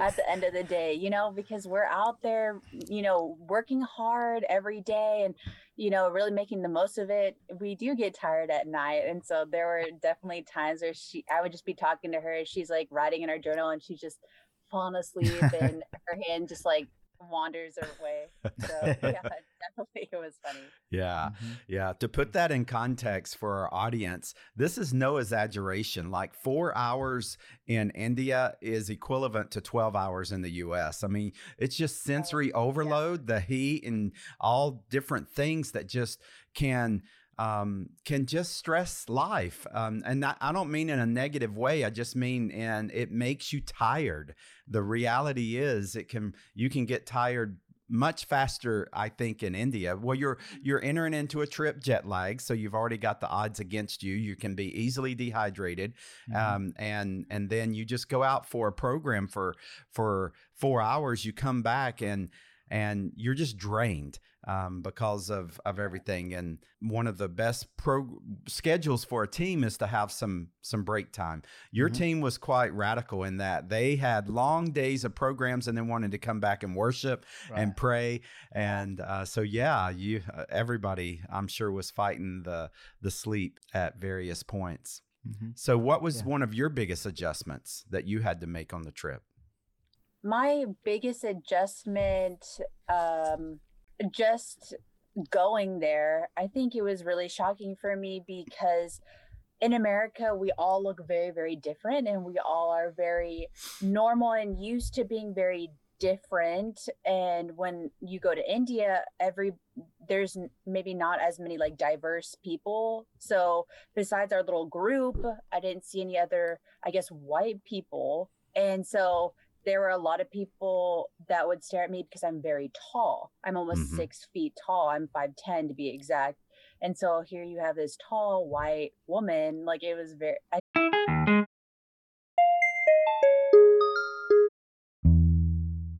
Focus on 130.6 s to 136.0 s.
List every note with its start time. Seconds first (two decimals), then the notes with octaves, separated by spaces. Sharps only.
130.76 E4
130.93 G#4
131.08 D#2
131.27 G#3
132.38 F5
132.62 C7
132.87 D#5
133.07 A5
133.23 C#5
133.53 G#4
133.81 D#6
133.96 F6
134.30 G#4
135.05 E2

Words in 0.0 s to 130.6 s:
at the end of the day you know because we're out there you know working hard every day and you know really making the most of it we do get tired at night and so there were definitely times where she i would just be talking to her and she's like writing in her journal and she's just falling asleep and her hand just like wanders away so yeah definitely it was funny Yeah. Mhm. Yeah, to put that in context for our audience, this is no exaggeration. Like four hours in India is equivalent to 12 hours in the US. I mean, it's just sensory overload, the heat, and all different things that just can. Um, can just stress life, um, and not, I don't mean in a negative way. I just mean and it makes you tired. The reality is, it can you can get tired much faster i think in india well you're you're entering into a trip jet lag so you've already got the odds against you you can be easily dehydrated Mhm. um, and and then you just go out for a program for for four hours you come back and and you're just drained um, because of of everything and one of the best pro schedules for a team is to have some some break time your Mhm. team was quite radical in that they had long days of programs and then wanted to come back and worship and pray and uh, so yeah you uh, everybody i'm sure was fighting the the sleep at various points Mhm. so what was Yeah. one of your biggest adjustments that you had to make on the trip my biggest adjustment um just going there i think it was really shocking for me because in america we all look very very different and we all are very normal and used to being very different. And when you go to india every there's maybe not as many like diverse people. So besides our little group i didn't see any other i guess white people. And so there were a lot of people that would stare at me because I'm very tall. I'm almost Mhm. six feet tall. I'm 5'10 to be exact. And so here you have this tall white woman. Like it was very, I